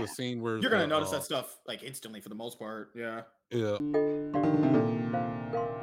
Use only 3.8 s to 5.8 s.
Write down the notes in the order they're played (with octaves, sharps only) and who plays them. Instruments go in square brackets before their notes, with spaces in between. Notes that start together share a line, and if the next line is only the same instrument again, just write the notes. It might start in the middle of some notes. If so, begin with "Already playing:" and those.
Already playing: [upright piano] D3
[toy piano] F4 A4 D#5 G5
[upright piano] D3 [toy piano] G4 D5 F5 C6
[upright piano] D#3
D3
C3
[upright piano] A#2 [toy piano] A4 D5 A5
[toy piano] F4 C5 F5
A#4 F5 C6